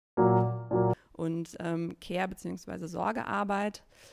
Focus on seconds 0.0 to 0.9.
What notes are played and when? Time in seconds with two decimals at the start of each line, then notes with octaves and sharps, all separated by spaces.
0.17 A#2 F#3 A#3
0.71 A#2 F#3 A#3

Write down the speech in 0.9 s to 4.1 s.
und ähm, Care- bzw. Sorgearbeit